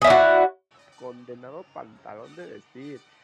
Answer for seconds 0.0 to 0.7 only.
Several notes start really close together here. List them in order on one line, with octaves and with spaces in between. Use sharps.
G#4 E4 D5 F#4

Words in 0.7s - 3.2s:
condenado pantalón de vestir?